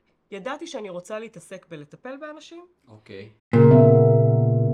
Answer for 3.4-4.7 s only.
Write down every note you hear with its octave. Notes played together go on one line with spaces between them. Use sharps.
A#2 C#3 A#4
A#3 B3 E5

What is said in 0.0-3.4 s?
ידעתי שאני רוצה להתעסק בלטפל באנשים, אוקיי.